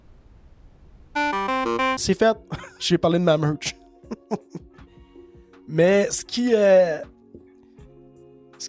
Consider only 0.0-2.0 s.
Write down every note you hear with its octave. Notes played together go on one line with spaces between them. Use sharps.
D4
G3
C4
A#2
C4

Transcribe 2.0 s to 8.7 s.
fait. J'ai parlé de ma merch. Mais ce qui, ce